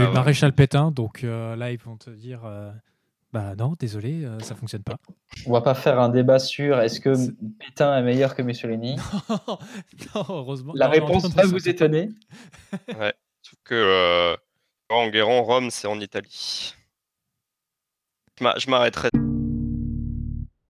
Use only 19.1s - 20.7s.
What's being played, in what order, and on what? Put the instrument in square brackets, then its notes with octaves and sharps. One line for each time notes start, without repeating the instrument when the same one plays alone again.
[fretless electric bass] D1 C#3 A#3 D4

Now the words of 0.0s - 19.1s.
eu le ouais. maréchal Pétain, donc euh, là, ils vont te dire euh, Bah non, désolé, euh, ça fonctionne pas. On va pas faire un débat sur est-ce que C'est- Pétain est meilleur que Mussolini. non, heureusement. La Non, réponse va vous étonner. Sauf que euh, en Guérant, Rome, c'est en Italie. Je m'a- Je m'arrêterai